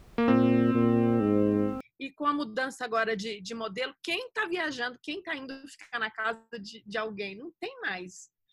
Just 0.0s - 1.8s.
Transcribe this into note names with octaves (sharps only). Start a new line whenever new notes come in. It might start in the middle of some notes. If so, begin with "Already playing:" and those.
A#3
A#2 C4
A#2
G#2